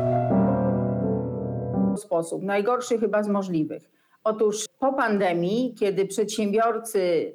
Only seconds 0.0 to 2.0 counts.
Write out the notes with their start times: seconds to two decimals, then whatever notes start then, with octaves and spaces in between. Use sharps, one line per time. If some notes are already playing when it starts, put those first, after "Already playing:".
Already playing: B2 E5
0.12 F5
0.30 G3 A#3 C#4
0.47 C5
0.66 B2 B4
1.01 G3 A#3 C#4 A4
1.38 B2 A#4
1.62 B4
1.73 G3 A#3 C#4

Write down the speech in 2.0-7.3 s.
sposób, najgorszy chyba z możliwych. Otóż po pandemii, kiedy przedsiębiorcy,